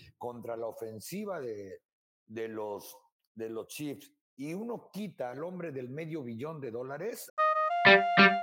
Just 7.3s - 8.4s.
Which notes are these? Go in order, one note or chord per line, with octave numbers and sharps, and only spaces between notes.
D#5
D#5
F5
G3
G3